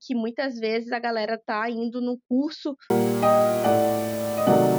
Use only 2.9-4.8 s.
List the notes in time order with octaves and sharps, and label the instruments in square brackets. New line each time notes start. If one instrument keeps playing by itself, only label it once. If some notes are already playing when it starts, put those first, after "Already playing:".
Already playing: [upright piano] A#2 G3 A#3 F#5
D#5 G5
A2 A3 D5 F#5
D#5
C3 D#3 F#3 A3 D5 F#5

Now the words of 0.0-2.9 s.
que muitas vezes a galera está indo no curso